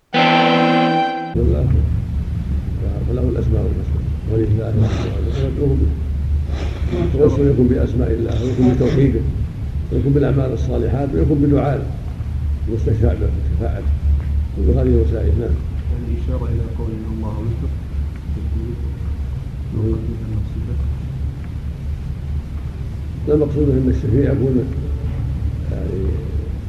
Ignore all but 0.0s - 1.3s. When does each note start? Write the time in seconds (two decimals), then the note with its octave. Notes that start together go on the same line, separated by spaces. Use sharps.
0.14 E3 B3 C4 D4 G5